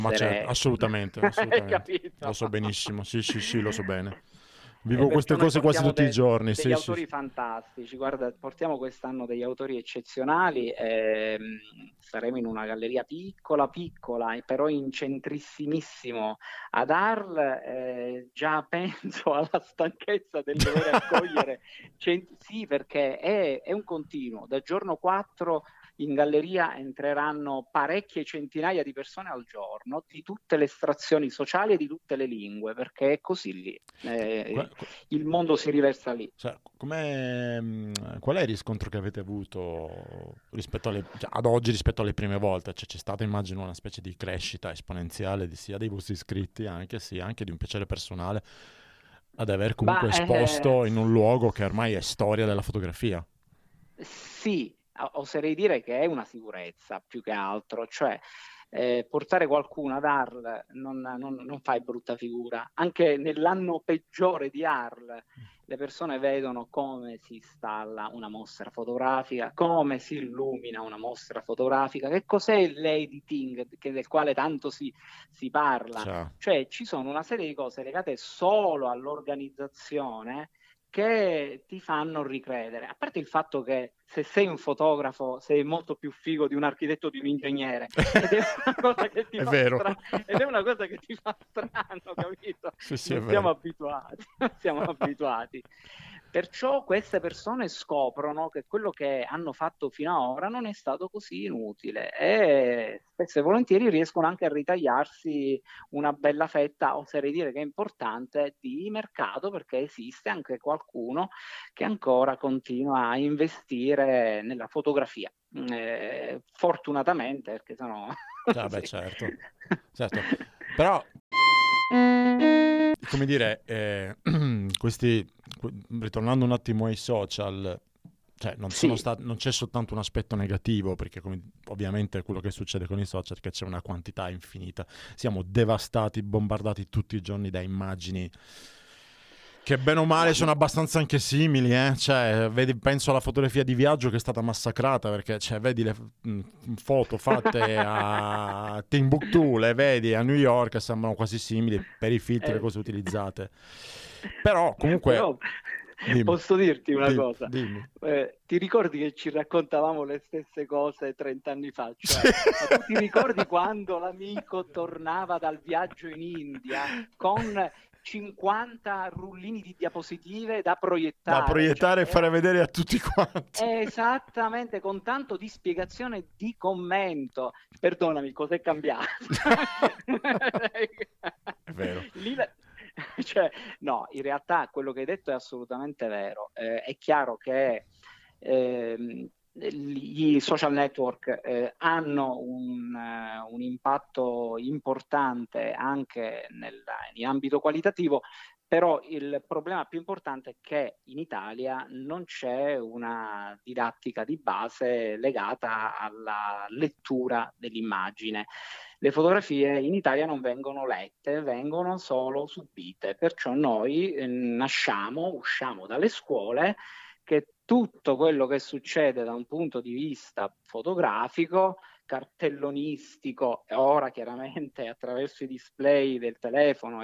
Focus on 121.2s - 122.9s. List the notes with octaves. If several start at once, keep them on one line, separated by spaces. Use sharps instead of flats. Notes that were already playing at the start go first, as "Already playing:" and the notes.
C6
B3
D#4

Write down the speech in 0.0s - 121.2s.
ma certo, assolutamente, assolutamente. lo so benissimo, sì, sì, sì, lo so bene. Vivo queste cose quasi tutti i giorni. Degli sì, autori sì. fantastici. Guarda, portiamo quest'anno degli autori eccezionali. Ehm, saremo in una galleria piccola, piccola, però in centrissimissimo ad Arl. Eh, già penso alla stanchezza del dover accogliere. cent- sì, perché è, è un continuo. Da giorno 4 in galleria entreranno parecchie centinaia di persone al giorno di tutte le estrazioni sociali e di tutte le lingue, perché è così lì. Eh, il mondo si riversa lì. Cioè, qual è il riscontro che avete avuto rispetto alle, cioè, ad oggi rispetto alle prime volte? Cioè, c'è stata, immagino, una specie di crescita esponenziale di, sia dei vostri iscritti, anche, sia anche di un piacere personale ad aver comunque bah, esposto eh... in un luogo che ormai è storia della fotografia. Sì, oserei dire che è una sicurezza più che altro, cioè eh, portare qualcuno ad Arl non, non, non, fai brutta figura. Anche nell'anno peggiore di Arl le persone vedono come si installa una mostra fotografica, come si illumina una mostra fotografica, che cos'è l'editing del quale tanto si, si parla. Ciao. Cioè ci sono una serie di cose legate solo all'organizzazione che ti fanno ricredere. A parte il fatto che se sei un fotografo sei molto più figo di un architetto o di un ingegnere. Ed è una cosa che ti, fa, stra- ed è una cosa che ti fa strano, capito? Sì, sì, siamo abituati, siamo abituati. Perciò queste persone scoprono che quello che hanno fatto fino ad ora non è stato così inutile e spesso e volentieri riescono anche a ritagliarsi una bella fetta, oserei dire che è importante, di mercato perché esiste anche qualcuno che ancora continua a investire nella fotografia. Eh, fortunatamente, perché sennò... Ah, beh, certo. certo. Però,